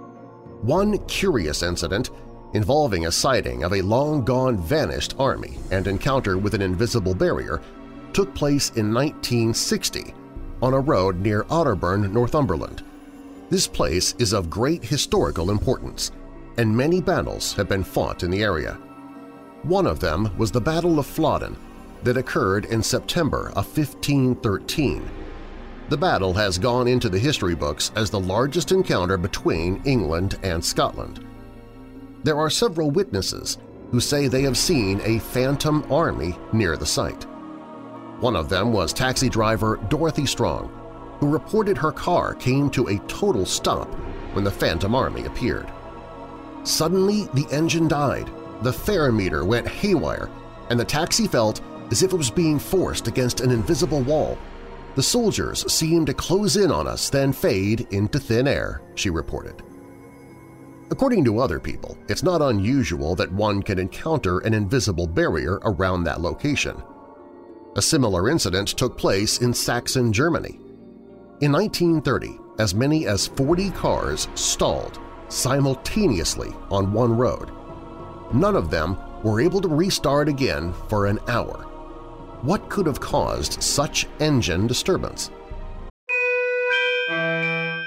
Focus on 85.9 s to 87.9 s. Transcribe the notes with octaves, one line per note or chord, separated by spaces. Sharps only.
B4 D#7
G6 D7 G7
E3
D7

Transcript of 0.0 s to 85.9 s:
One curious incident involving a sighting of a long-gone vanished army and encounter with an invisible barrier took place in 1960 on a road near Otterburn, Northumberland. This place is of great historical importance, and many battles have been fought in the area. One of them was the Battle of Flodden that occurred in September of 1513. The battle has gone into the history books as the largest encounter between England and Scotland. There are several witnesses who say they have seen a phantom army near the site. One of them was taxi driver Dorothy Strong, who reported her car came to a total stop when the Phantom Army appeared. Suddenly, the engine died, the fare meter went haywire, and the taxi felt as if it was being forced against an invisible wall. The soldiers seemed to close in on us, then fade into thin air, she reported. According to other people, it's not unusual that one can encounter an invisible barrier around that location. A similar incident took place in Saxony, Germany. In 1930, as many as 40 cars stalled simultaneously on one road. None of them were able to restart again for an hour. What could have caused such engine disturbance?